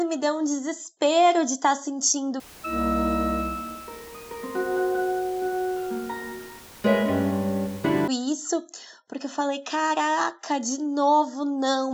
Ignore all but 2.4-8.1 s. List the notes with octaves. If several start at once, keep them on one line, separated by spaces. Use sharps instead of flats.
C2 A#3 D#4 E4 D#5 E6
A#4
D#6
A#4
C4
F#4
F#5
F#5
F#4
F6
A#3
A#5
G#3 A#4 B4 C#5 D#5 E5
G2 C#4
D3 F3 G3 D4 E4 F#4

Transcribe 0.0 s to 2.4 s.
me deu um desespero de estar tá sentindo